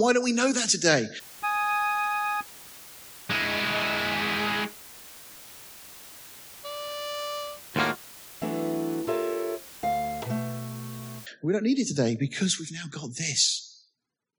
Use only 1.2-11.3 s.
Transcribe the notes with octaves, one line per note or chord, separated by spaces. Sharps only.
G#5 D#6
G#3 E4
D5
D#2 A2 G#3 A#3 F4 F#4
E3 F#3 A3 B3 D4
F4 G4 A4 A#4 C#5 E5
D2 F5
B2 A3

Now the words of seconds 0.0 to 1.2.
Why don't we know that today?